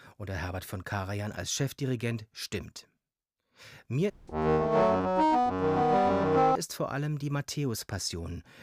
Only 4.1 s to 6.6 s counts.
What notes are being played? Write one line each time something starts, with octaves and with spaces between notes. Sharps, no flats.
D#2
D#3
A3
F#3
F#2
F#3
D#4
B3
F#2
D#3
B3
G3
F#2
D#3
C4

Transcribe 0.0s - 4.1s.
unter Herbert von Karajan als Chefdirigent stimmt. Mir